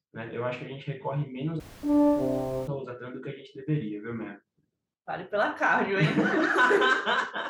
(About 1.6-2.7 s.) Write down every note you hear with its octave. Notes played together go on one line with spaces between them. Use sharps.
D4
C3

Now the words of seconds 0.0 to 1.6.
Né? Eu acho que a gente recorre menos